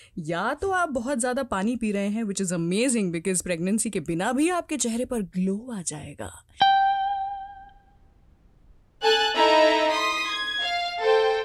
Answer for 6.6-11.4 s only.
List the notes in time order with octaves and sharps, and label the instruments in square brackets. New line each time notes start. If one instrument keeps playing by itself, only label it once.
[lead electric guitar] G5
[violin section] A4 G#5 A5 F#6 A6
D#4 E4 A4 D#5 E5 A#5
C6 D#6 B6
G#6
F5
A4 C5 G5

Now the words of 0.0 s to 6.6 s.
या तो आप बहुत ज़्यादा पानी पी रहे हैं which is amazing because pregnancy के बिना भी आपके चेहरे पर ग्लो आ जाएगा.